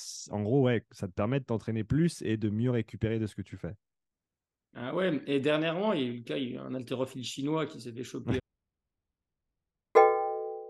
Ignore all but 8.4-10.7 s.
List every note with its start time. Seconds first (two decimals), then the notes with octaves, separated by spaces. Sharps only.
9.95 F#4 A4 B4 D#5 G5